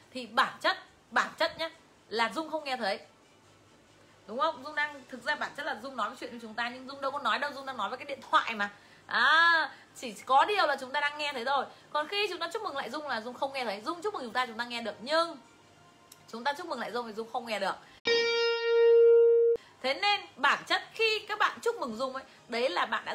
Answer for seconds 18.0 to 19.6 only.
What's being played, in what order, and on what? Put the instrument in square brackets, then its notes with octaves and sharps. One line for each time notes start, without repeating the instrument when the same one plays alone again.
[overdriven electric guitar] A#4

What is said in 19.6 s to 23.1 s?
Thế nên bản chất khi các bạn chúc mừng dung ấy, đấy là bạn đã